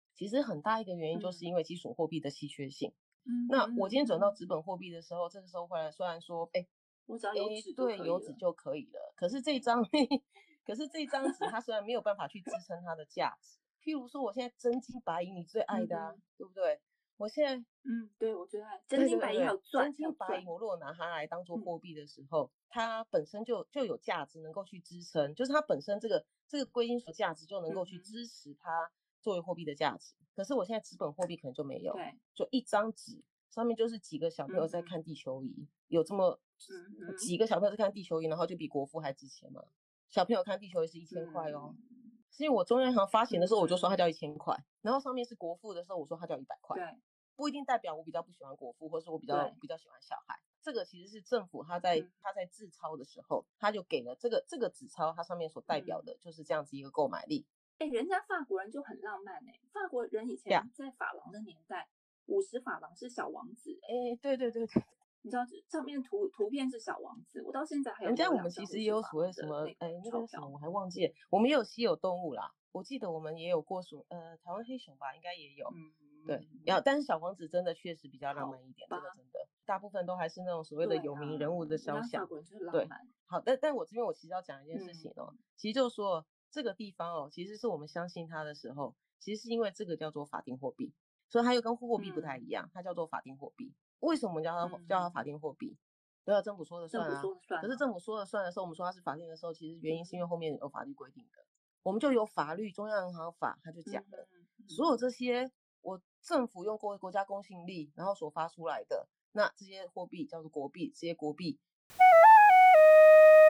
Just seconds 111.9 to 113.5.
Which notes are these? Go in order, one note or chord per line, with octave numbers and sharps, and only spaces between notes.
F#5
E5
A5
G#5
F#5
D#5